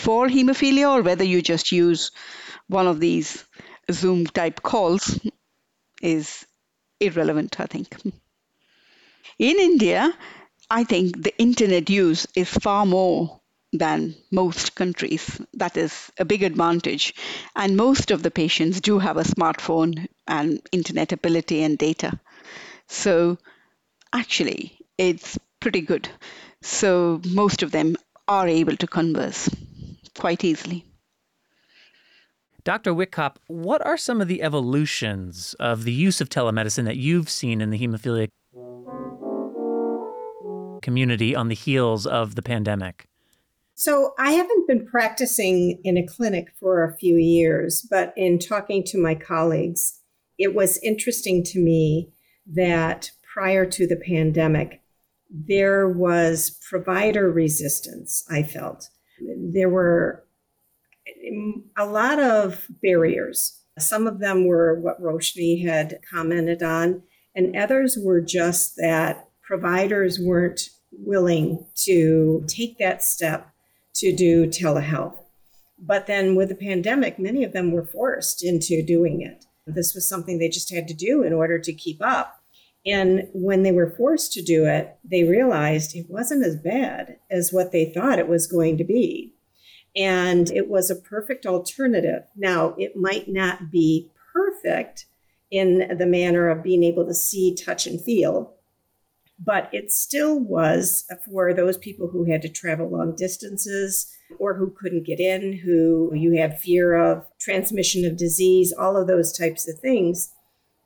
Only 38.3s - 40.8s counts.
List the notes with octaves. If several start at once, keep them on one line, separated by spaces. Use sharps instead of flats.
B2
C2 D3 B3 C4 C5
A3 C4 C#4 D#4 E4 G4
A#3 D4 E4 F#4 A#4
A4 B4
F#3 G#4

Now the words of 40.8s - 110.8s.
community on the heels of the pandemic? So, I haven't been practicing in a clinic for a few years, but in talking to my colleagues, it was interesting to me that prior to the pandemic, there was provider resistance, I felt. There were a lot of barriers some of them were what Roshni had commented on, and others were just that providers weren't willing to take that step to do telehealth. But then with the pandemic, many of them were forced into doing it. This was something they just had to do in order to keep up. And when they were forced to do it, they realized it wasn't as bad as what they thought it was going to be. And it was a perfect alternative. Now, it might not be perfect in the manner of being able to see, touch, and feel, but it still was for those people who had to travel long distances or who couldn't get in, who you had fear of transmission of disease, all of those types of things.